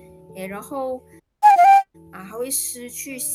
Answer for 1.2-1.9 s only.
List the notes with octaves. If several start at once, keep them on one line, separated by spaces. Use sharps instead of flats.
G#5
G5
F5
G5